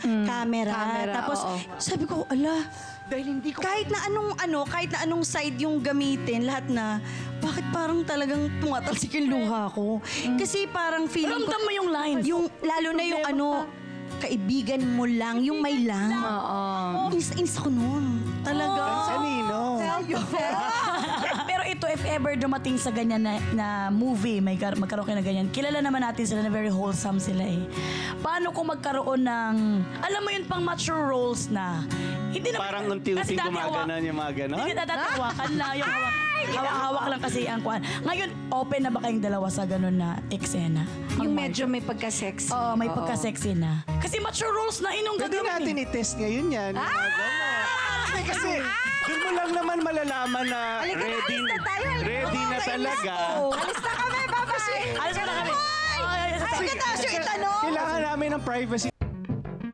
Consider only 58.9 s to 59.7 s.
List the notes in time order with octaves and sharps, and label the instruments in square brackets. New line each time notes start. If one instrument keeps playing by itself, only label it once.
[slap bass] C#2 G2 A#2
F#3
A2 C#3 G3 B3
F#1 E3
F#3 A#3